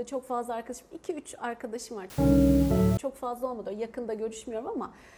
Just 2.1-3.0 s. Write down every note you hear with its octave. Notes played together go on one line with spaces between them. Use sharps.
C2 D3 D#3 C#4
D2 A2 F#3 A4 E5